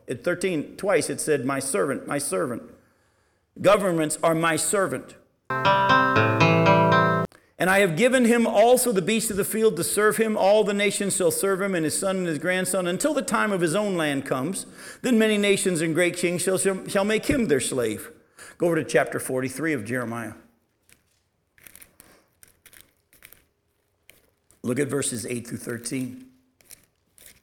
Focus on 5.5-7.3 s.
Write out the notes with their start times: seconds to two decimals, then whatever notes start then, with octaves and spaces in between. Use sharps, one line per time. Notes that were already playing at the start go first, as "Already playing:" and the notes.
Already playing: C3 A3 C4
5.65 G3
5.89 C4
6.16 A2
6.40 E3
6.66 G3
6.92 C4